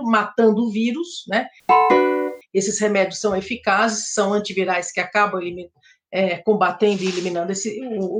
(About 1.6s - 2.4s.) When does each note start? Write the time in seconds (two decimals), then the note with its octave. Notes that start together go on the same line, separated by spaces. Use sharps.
1.69 A4 F#5 B5 C6
1.90 D4 F#4 B4 C7